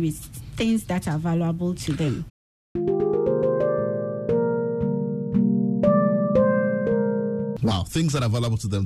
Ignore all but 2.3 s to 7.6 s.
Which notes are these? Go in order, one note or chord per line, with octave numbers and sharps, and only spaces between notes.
D#3 G#3 F4
G4
G#4
A#4
C3 D#3 A#3 C5
C5
D5
A#2 G#3
C3 F3 A#3 A#4
D3 G3 A#3
C3 G3 A#3
D3 F3 G#3 D5
A#2 G#3 C5
D3 G#3 A#4
D3 G3